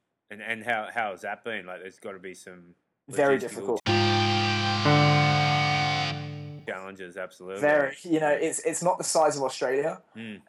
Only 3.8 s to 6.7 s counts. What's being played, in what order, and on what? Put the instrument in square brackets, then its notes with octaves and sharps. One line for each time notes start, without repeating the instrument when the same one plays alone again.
[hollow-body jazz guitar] G#2 F4 [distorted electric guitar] F3 G4 [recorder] G5
[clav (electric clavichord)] D3 [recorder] F#5